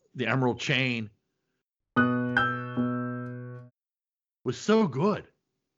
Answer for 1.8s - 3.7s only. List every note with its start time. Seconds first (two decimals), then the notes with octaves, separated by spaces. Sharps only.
1.96 B2 D#6 F#6
2.37 E6 G6
2.77 B2